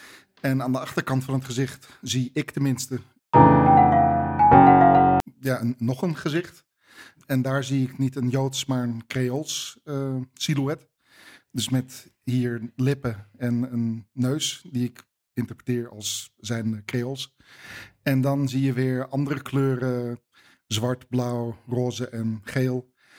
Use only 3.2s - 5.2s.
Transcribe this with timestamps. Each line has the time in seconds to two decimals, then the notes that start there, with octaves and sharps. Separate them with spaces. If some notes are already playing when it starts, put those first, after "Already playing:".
3.33 F2 C#3 E3 A3 D4 A#5
3.66 G5
3.77 F#5
3.92 F5
4.39 G#5
4.51 F#1 F#2 C#3 G5
4.67 F#5
4.81 F5
4.95 F#5